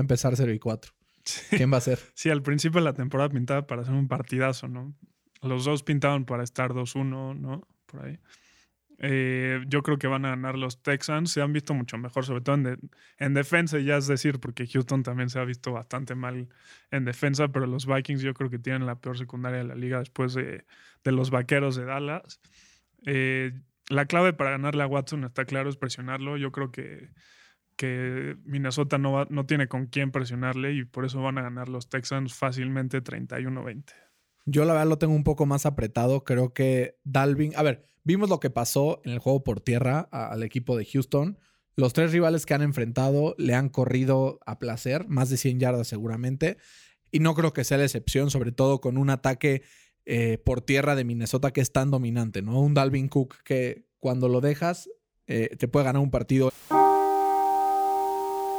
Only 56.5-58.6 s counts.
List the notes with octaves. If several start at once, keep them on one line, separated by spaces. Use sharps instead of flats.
D#4 G4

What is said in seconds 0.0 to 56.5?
a empezar 0 y 4. Sí. ¿Quién va a ser? Sí, al principio de la temporada pintaba para hacer un partidazo, ¿no? Los dos pintaban para estar 2-1, ¿no? Por ahí. Eh, yo creo que van a ganar los Texans. Se han visto mucho mejor, sobre todo en, de, en, defensa, ya es decir, porque Houston también se ha visto bastante mal en defensa, pero los Vikings yo creo que tienen la peor secundaria de la liga después de, los Vaqueros de Dallas. Eh, la clave para ganarle a Watson, está claro, es presionarlo. Yo creo que, que Minnesota no, va, no tiene con quién presionarle y por eso van a ganar los Texans fácilmente 31-20. Yo la verdad lo tengo un poco más apretado. Creo que Dalvin. A ver, vimos lo que pasó en el juego por tierra al equipo de Houston. Los tres rivales que han enfrentado le han corrido a placer, más de 100 yardas seguramente. Y no creo que sea la excepción, sobre todo con un ataque eh, por tierra de Minnesota que es tan dominante, ¿no? Un Dalvin Cook que cuando lo dejas eh, te puede ganar un partido